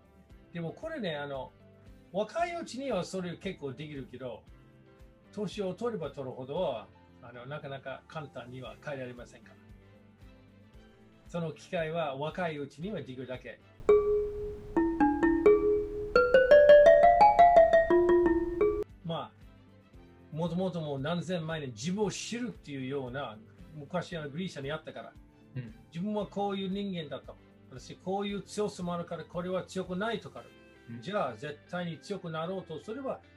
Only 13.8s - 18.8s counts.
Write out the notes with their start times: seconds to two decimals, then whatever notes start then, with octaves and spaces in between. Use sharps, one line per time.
13.89 G#4
14.77 E4
15.00 D4
15.23 E4
15.46 G#4
16.16 B4
16.34 C5
16.51 D5
16.69 D5
16.86 E5
17.03 F5
17.21 G#5
17.39 F5
17.56 E5
17.73 E5
17.90 F4
18.09 F4
18.26 E4
18.61 G#4